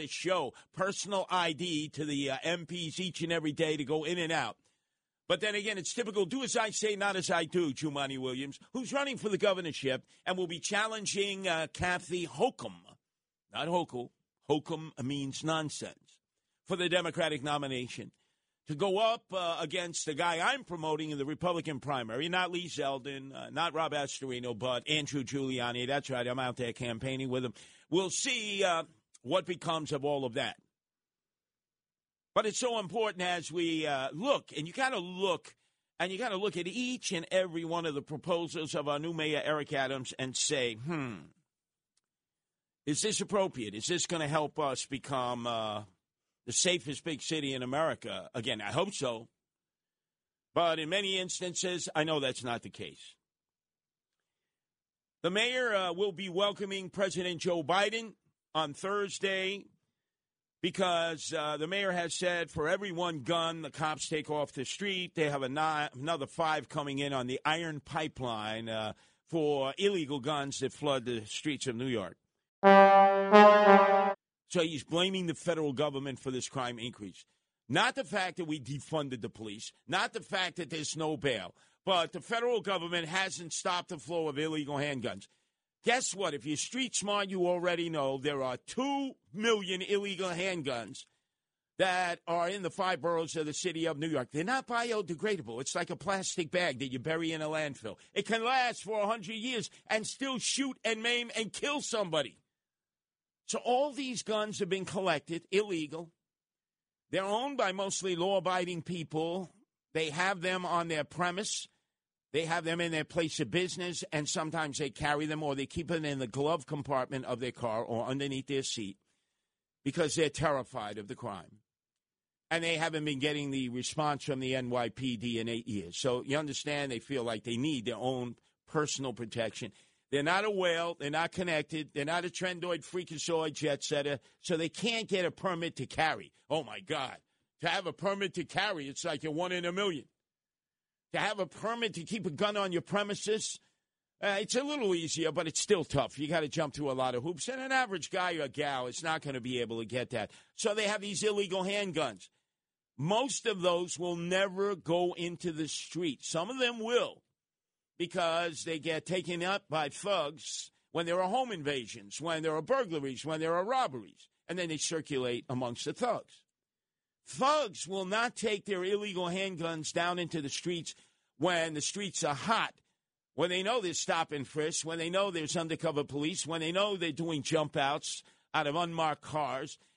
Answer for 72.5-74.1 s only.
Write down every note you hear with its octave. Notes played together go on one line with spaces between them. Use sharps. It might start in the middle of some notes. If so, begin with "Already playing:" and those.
G3
G#3
G3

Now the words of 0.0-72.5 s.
to show personal ID to the uh, MPs each and every day to go in and out. But then again, it's typical do as I say, not as I do, Jumaane Williams, who's running for the governorship and will be challenging uh, Kathy Hokum. Not Hochul. Hokum means nonsense for the Democratic nomination to go up uh, against the guy I'm promoting in the Republican primary, not Lee Zeldin, uh, not Rob Astorino, but Andrew Giuliani. That's right, I'm out there campaigning with him. We'll see uh, what becomes of all of that. But it's so important as we uh, look, and you got to look, and you got to look at each and every one of the proposals of our new mayor, Eric Adams, and say, hmm, is this appropriate? Is this going to help us become uh, the safest big city in America? Again, I hope so. But in many instances, I know that's not the case. The mayor uh, will be welcoming President Joe Biden on Thursday because uh, the mayor has said for every one gun the cops take off the street, they have another five coming in on the iron pipeline uh, for illegal guns that flood the streets of New York.